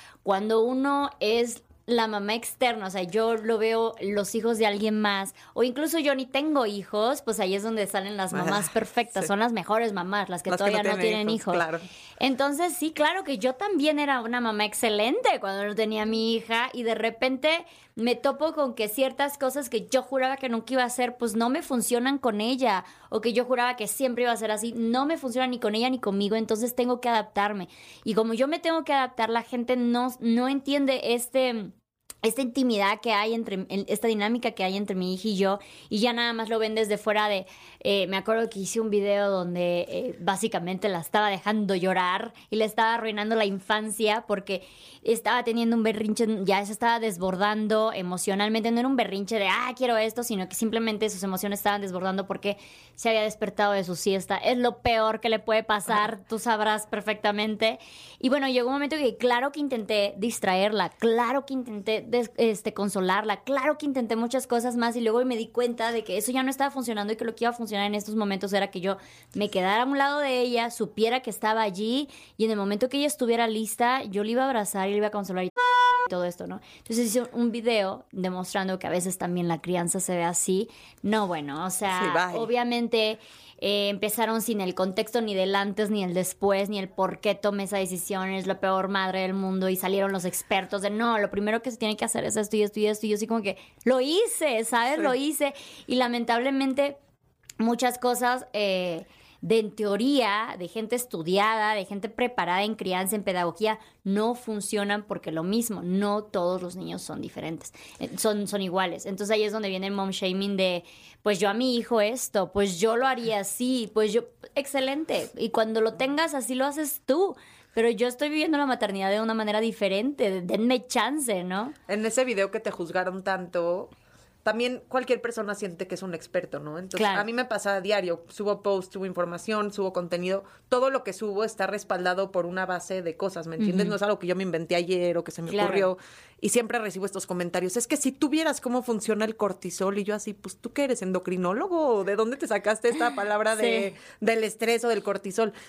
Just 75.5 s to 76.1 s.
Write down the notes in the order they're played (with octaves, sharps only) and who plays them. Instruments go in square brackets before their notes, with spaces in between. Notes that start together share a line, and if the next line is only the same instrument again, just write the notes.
[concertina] B4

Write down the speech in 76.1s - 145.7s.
todo esto, ¿no? Entonces hice un video demostrando que a veces también la crianza se ve así. No, bueno, o sea, obviamente eh, empezaron sin el contexto ni del antes, ni el después, ni el por qué tomé esa decisión, es la peor madre del mundo y salieron los expertos de no, lo primero que se tiene que hacer es esto y esto y esto y yo así como que lo hice, ¿sabes? Lo hice y lamentablemente muchas cosas... Eh, de en teoría, de gente estudiada, de gente preparada en crianza, en pedagogía, no funcionan porque lo mismo, no todos los niños son diferentes, eh, son, son iguales. Entonces ahí es donde viene el mom shaming de, pues yo a mi hijo esto, pues yo lo haría así, pues yo, excelente. Y cuando lo tengas así lo haces tú. Pero yo estoy viviendo la maternidad de una manera diferente, denme chance, ¿no? En ese video que te juzgaron tanto, también cualquier persona siente que es un experto, ¿no? Entonces, a mí me pasa a diario, subo posts, subo información, subo contenido, todo lo que subo está respaldado por una base de cosas, ¿me entiendes? No es algo que yo me inventé ayer o que se me ocurrió y siempre recibo estos comentarios. Es que si tú vieras cómo funciona el cortisol y yo así, pues tú qué eres endocrinólogo, ¿de dónde te sacaste esta palabra de del estrés o del cortisol?